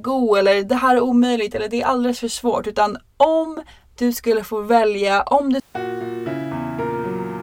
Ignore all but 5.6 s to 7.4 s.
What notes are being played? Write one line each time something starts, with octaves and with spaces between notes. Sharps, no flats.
A#2 F#4
A#2
C#3 E4
E2
A#2 A#4
F#3